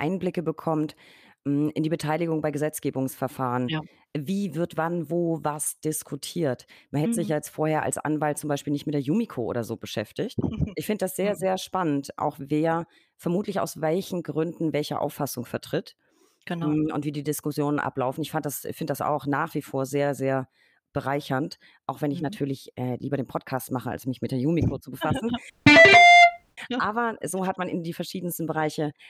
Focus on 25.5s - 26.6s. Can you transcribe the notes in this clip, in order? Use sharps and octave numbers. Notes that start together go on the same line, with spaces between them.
D4
E5
G4
F5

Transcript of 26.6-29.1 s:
Aber so hat man in die verschiedensten Bereiche